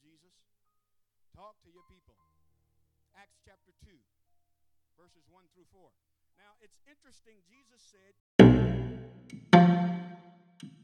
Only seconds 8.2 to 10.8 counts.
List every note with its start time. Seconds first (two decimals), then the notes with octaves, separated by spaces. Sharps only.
8.40 B1
9.53 F3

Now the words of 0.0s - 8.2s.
Jesus. Talk to your people. Acts chapter 2, verses 1 through 4. Now, it's interesting. Jesus said,